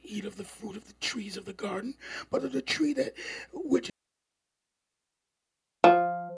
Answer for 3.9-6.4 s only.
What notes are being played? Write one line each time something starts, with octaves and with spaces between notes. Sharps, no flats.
F3